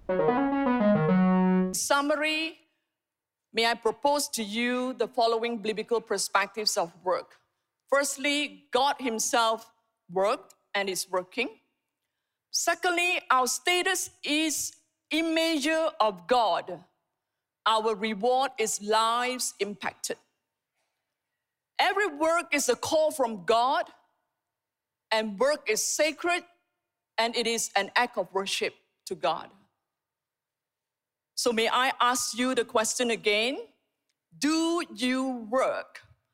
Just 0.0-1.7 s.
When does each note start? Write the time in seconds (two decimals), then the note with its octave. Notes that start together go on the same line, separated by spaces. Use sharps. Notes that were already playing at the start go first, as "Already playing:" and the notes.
0.09 F#3
0.19 D#3
0.28 B3
0.37 C#4
0.52 C#4
0.66 B3
0.80 G#3
0.95 D#3
1.08 F#3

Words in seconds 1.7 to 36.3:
summary, may I propose to you the following biblical perspectives of work. Firstly, God Himself worked and is working. Secondly, our status is image of God our reward is lives impacted. Every work is a call from God, and work is sacred, and it is an act of worship to God. So, may I ask you the question again? Do you work?